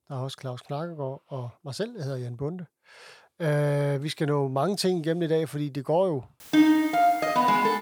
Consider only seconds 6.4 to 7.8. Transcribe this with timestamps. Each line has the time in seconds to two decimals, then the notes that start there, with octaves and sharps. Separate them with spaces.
6.53 D#4
6.93 F5
7.22 D#5
7.36 B3
7.48 G#3
7.65 A4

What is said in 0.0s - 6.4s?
Der er også Claus Knakkegaard og mig selv, hedder Jan Bunde. Uh, øh, vi skal nå mange ting igennem i dag, fordi det går jo